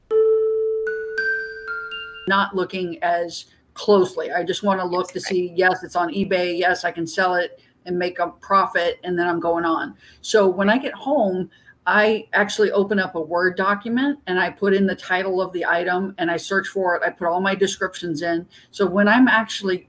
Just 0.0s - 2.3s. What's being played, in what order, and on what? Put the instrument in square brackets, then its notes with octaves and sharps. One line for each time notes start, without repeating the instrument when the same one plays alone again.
[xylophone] A4
F#6
G6
F6
F7